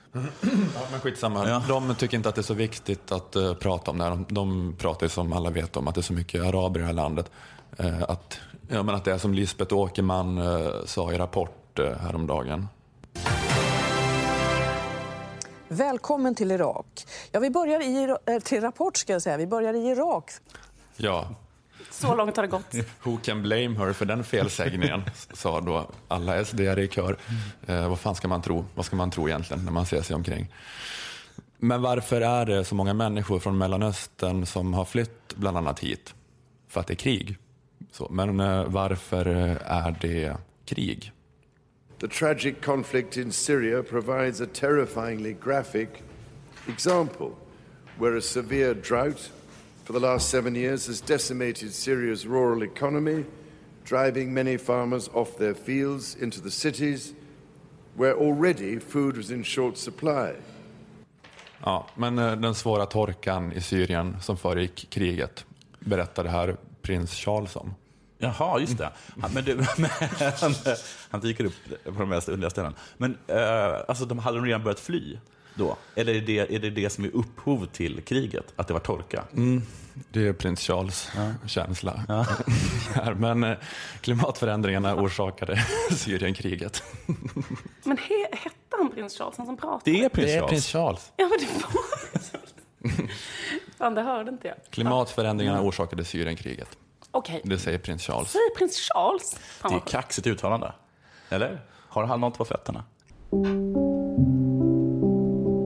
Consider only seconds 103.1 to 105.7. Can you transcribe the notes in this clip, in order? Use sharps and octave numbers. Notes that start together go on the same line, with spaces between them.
G3
C#4
C3
E4
G3
G3